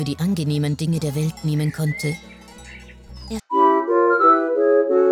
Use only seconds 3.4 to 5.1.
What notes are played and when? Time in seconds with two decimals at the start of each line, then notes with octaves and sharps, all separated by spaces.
3.51 C#4 E4 G4 B5
3.86 F4 A#4 C#5
4.10 F6
4.19 E4 G4 B4 E6
4.53 E4 G#4 C#5
4.87 C#4 F#4 A4 C#5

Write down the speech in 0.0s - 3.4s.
die angenehmen Dinge der Welt nehmen konnte. Er